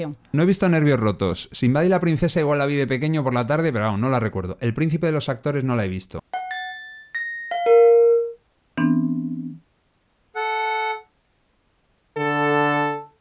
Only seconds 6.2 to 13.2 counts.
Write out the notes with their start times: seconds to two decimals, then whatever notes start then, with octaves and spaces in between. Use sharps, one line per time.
6.34 F#5
6.51 A6
7.15 A#6
7.51 F5
7.66 A#4
8.77 E3 B3 C4 D4
10.36 A4 F#5
12.17 D3 A4